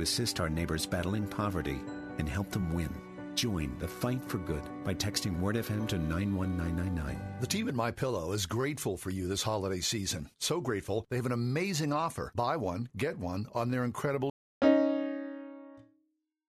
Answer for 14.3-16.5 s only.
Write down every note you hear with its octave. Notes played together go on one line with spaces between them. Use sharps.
C#4 D#4